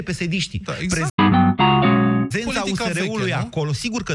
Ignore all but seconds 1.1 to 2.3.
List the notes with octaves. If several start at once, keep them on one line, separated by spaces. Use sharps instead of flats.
G2 G3 B3 D#4 G#4 B5
G2 F#3 B3 G5
C#2 G#3 F4 F#4 A#5
B1 G#3 C#4 F#4 C#5 F5